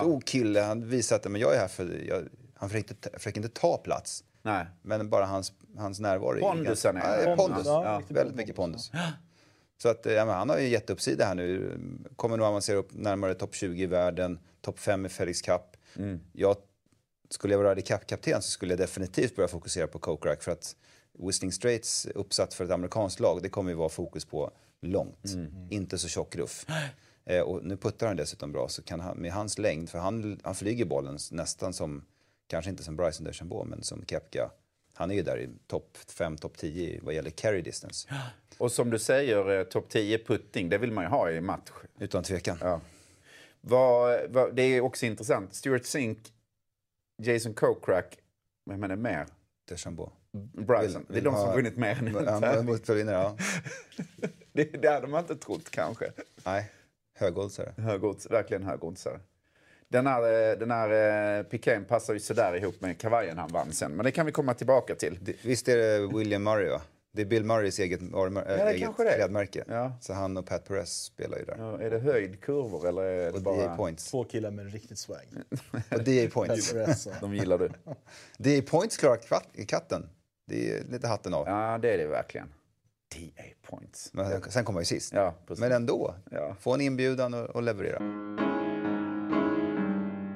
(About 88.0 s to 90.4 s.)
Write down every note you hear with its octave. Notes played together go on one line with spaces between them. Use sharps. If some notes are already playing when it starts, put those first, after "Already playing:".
Already playing: G#2
D#3 G#3 C#4 E4
G#2
D#3 G#3 C#4 E4
G2